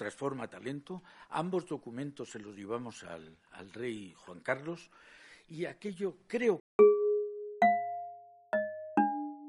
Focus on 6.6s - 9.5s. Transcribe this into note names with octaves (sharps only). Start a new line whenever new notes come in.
G#4
F5
D#5
D4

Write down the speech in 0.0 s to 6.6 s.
Transforma Talento. Ambos documentos se los llevamos al, rey Juan Carlos y aquello creo